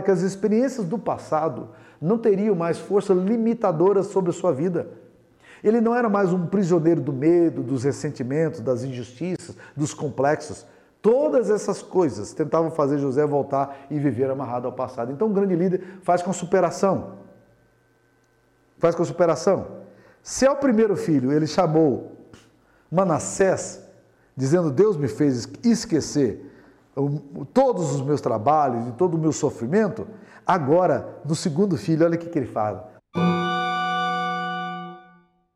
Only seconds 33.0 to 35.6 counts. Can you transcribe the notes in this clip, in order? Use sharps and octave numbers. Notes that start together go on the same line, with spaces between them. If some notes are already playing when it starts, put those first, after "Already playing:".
F3 B4 F#5 D6